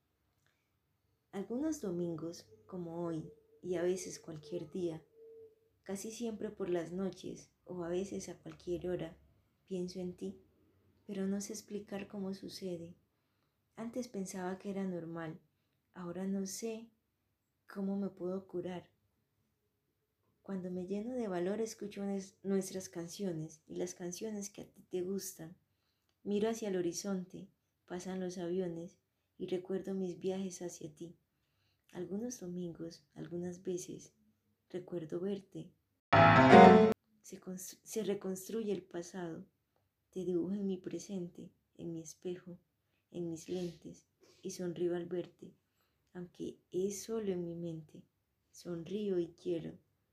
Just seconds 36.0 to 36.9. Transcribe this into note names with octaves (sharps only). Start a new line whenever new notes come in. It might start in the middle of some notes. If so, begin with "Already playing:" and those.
A1 E2
C3
F#3 G#3 A#3 F#4 F5
A3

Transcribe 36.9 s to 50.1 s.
Se, reconstruye el pasado. Te dibujo en mi presente, en mi espejo, en mis lentes y sonrío al verte, aunque es solo en mi mente. Sonrío y quiero